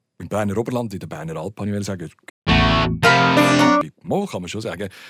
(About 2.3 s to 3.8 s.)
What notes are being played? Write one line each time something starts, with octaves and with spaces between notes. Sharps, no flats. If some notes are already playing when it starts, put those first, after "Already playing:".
A1 E2 A3 F#4
C3 F3 A#4 F5 B5 C6 D#6 C#7
D4
A#4 C#5 F#5 A#5 F#6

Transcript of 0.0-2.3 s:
im Berner Oberland, in der Berner Alpen, ich will sagen,